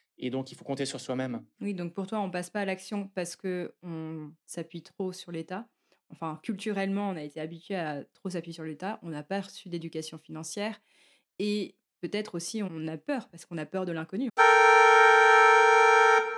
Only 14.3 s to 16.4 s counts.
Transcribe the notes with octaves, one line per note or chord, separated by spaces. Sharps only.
A4 A#4 G5